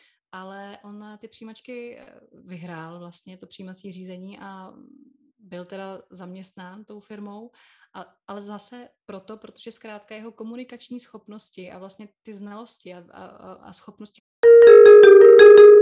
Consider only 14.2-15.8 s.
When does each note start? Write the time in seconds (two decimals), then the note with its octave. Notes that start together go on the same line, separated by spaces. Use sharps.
14.43 A#4
14.62 A#4
14.67 G#4
14.85 G#4
15.03 G4
15.21 A#4
15.39 G#4
15.58 G#4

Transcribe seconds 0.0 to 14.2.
ale on ty přijímačky eh, vyhrál vlastně to přijímací řízení a byl teda zaměstnán tou firmou, a, ale zase proto, protože zkrátka jeho komunikační schopnosti a vlastně ty znalosti a, a, a schopnosti,